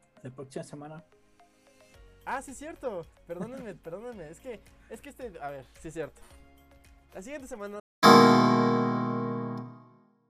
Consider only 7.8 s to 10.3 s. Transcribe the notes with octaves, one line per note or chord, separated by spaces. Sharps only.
B2 D#3 G#3 A#3 E4